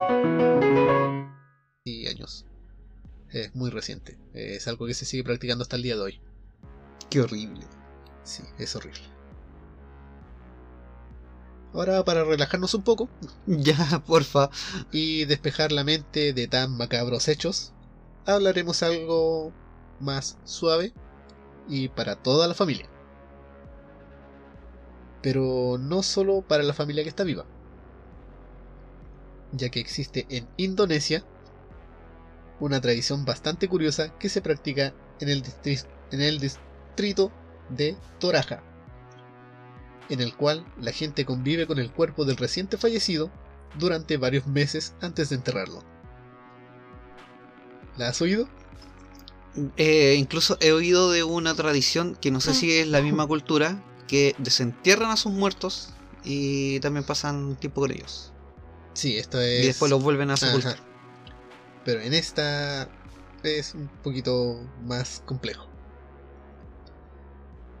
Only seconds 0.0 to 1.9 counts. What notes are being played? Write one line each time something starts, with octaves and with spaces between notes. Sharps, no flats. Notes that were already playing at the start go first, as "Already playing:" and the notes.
Already playing: C#5 F#5
B3
E3
B3
C#3
G#4
C#3
B4
C#3 C#5